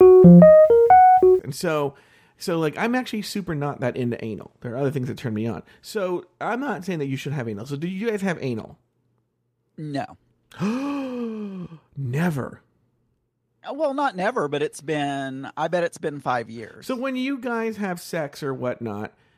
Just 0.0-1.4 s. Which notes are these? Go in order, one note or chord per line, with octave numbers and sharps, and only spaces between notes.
F#4
F3
D#5
A#4
F#5
F#4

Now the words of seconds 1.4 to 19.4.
And so, so like, I'm actually super not that into anal. There are other things that turn me on. So I'm not saying that you should have anal. So do you guys have anal? No. Never. Uh, Well, not never, but it's been, I bet it's been five years. So when you guys have sex or whatnot,